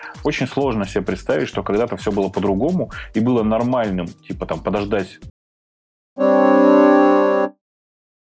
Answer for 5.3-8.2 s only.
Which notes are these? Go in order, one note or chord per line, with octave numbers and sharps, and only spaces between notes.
G3 C4 D4 C#5